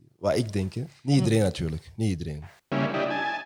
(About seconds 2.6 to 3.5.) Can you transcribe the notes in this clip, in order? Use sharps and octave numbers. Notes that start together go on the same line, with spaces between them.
C#3 G3 A#3 C#4 E4
D4 E4 G4 D#5
G#5 A5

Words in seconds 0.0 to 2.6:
wat ik denk. Hè. Niet iedereen natuurlijk, niet iedereen.